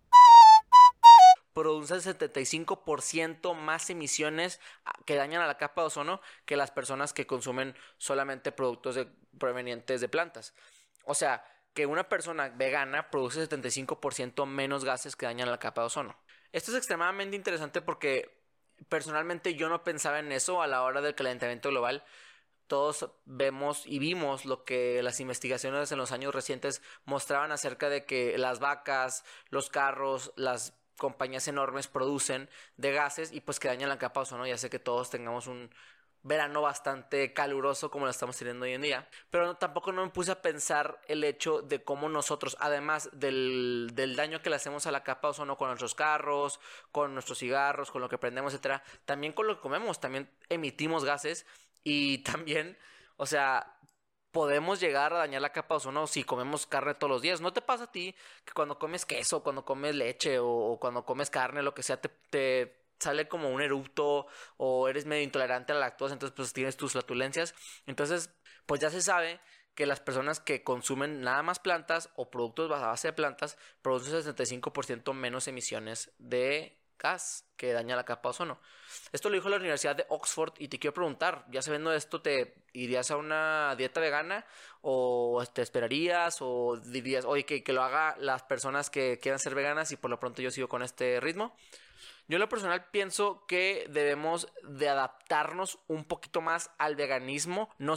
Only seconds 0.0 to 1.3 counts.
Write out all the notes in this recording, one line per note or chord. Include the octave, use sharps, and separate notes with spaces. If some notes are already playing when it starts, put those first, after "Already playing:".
B5
A#5
A5
B5
A#5
F#5